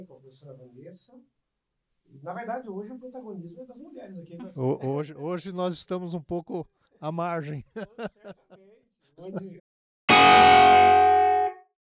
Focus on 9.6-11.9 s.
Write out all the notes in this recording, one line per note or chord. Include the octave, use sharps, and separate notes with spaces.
F#4 G#4